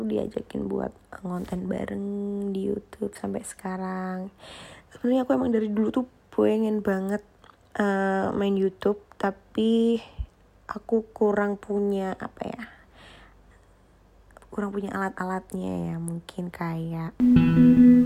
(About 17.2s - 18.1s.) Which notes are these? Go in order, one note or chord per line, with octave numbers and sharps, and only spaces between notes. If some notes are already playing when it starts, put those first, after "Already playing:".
Already playing: B3
E3
B3
B3